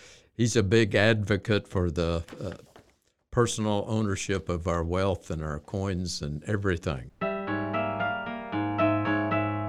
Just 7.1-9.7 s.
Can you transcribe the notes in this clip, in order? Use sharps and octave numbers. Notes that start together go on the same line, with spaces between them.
G3 E5
G#2 C#5
A#3 E5
G3 F5
A#3
G#2
G#2 E5
G#2 C#5
G#2 E5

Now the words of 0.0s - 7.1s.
he's a big advocate for the uh, personal ownership of our wealth and our coins and everything.